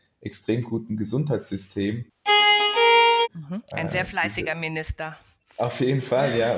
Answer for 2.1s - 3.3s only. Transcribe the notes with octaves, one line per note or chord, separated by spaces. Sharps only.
G#4
A#4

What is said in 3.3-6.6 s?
Mhm. Ein sehr äh, fleißiger äh, Minister. Auf jeden Fall, ja.